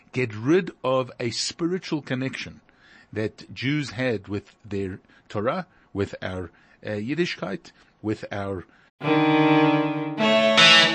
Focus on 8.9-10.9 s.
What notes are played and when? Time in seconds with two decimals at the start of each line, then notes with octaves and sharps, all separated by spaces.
9.01 D3 D#3
10.17 A3 C#5
10.58 E3